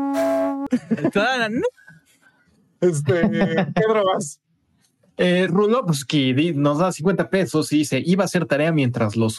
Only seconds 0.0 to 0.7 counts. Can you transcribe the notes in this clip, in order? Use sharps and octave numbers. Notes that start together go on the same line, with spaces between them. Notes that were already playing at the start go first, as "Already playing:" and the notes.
Already playing: C#4
E5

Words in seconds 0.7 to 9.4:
Estaban- Este, Pedro vas. Eh, Rulovsky di- nos da 50 pesos y dice, iba a hacer tarea mientras los